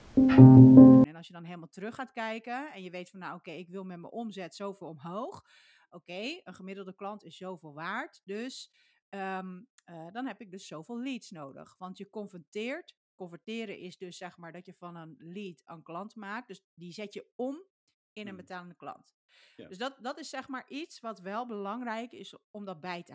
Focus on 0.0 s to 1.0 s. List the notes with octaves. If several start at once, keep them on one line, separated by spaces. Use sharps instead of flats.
C4
C3
C3
C4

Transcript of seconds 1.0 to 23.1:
En als je dan helemaal terug gaat kijken en je weet van nou oké, ik wil met mijn omzet zoveel omhoog. Oké, een gemiddelde klant is zoveel waard. Dus um, uh, dan heb ik dus zoveel leads nodig. Want je converteert Converteren is dus zeg maar dat je van een lead een klant maakt. Dus die zet je om in een Hmm. betalende klant. Ja. Dus dat, dat is zeg maar iets wat wel belangrijk is om dat bij te